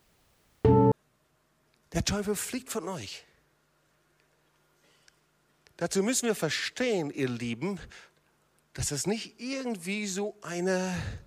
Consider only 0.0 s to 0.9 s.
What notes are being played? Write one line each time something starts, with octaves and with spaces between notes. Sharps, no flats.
B2 G3 C#4 A4